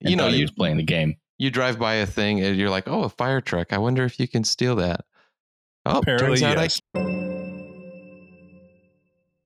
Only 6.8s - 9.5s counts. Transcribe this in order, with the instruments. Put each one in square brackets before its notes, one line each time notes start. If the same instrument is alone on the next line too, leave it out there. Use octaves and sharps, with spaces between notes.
[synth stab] F2 G#2 D3 F#3 C5 E7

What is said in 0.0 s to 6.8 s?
You know, he was playing the game. you drive by a thing and you're like, oh, a fire truck. I wonder if you can steal that. Oh, Apparently, turns out yes.